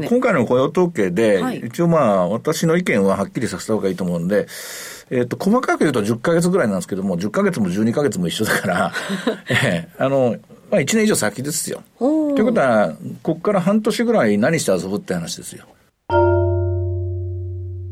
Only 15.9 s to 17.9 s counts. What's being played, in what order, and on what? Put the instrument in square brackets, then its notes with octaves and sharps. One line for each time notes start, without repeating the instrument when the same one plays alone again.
[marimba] F#2 F4 D5 E5 F6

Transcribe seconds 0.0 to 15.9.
えーあの今回の雇用統計で、はい一応まあ、私の意見ははっきりさせた方がいいと思うんで、えっ、と、細かく言うと10ヶ月ぐらいなんですけども、10ヶ月も12ヶ月も一緒だから、えーあの、まあ1年以上先ですよ。ということは、ここから半年ぐらい何して遊ぶって話ですよ。